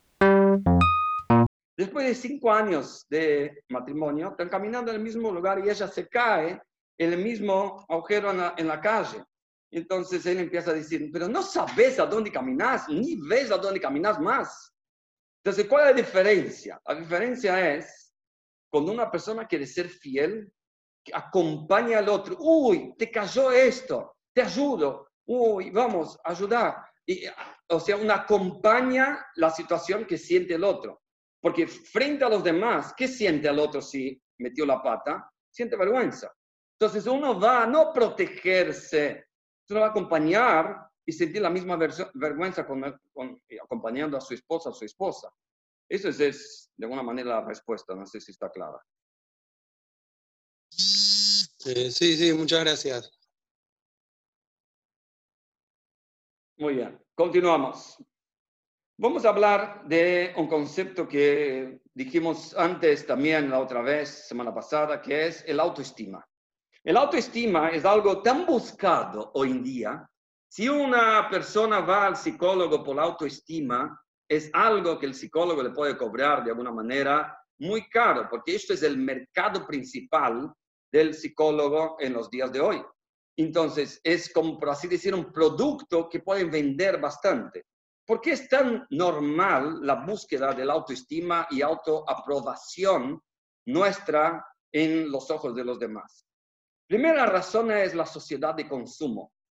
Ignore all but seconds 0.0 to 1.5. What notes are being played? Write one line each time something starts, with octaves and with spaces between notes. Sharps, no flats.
G3
F2
D#6
A#2